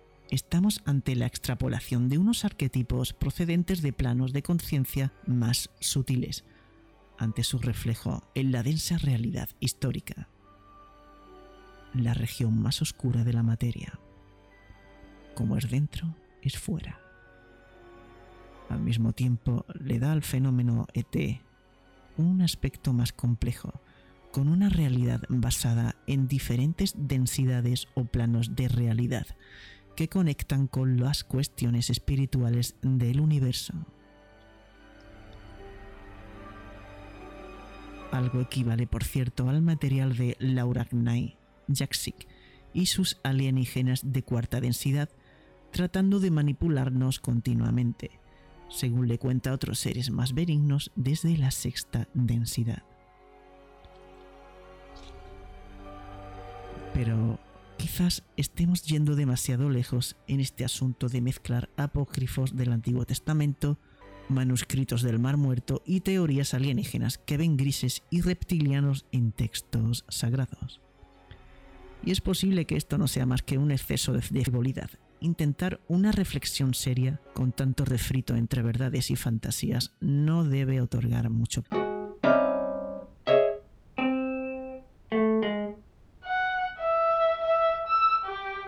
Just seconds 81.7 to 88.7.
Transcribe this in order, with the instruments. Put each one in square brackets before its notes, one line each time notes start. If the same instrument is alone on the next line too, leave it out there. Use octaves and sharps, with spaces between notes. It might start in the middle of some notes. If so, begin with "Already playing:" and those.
[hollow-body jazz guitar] G#3 F#4
G3 C4 C#4 D#4 E5 F5
G#4 C#5 D#5 E5
C4
A3
G#3
[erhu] F#5
E5
E5
E6
G4